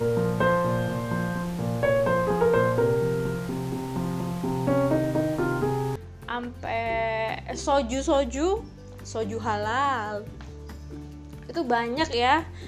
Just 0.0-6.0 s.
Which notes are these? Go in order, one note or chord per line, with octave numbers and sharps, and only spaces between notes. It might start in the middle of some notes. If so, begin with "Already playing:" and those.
Already playing: A#2 A#4
F3
F3 C5
A#2
A#2
F3
F3
A#2
A#2 C#5
F3 C5
F3 G#4
A#4
A#2 C5
C3 A#4
F3
F3
C3
C3
F3
F3
C3
C3 C#4
D#3 D#4
D#3 D#4
C3 F4
C3 G#4